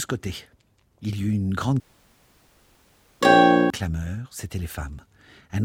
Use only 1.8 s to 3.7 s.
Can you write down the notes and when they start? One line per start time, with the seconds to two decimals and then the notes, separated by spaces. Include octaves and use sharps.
3.22 A#1 C#5 G5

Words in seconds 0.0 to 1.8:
ce côté. Il y eut une grande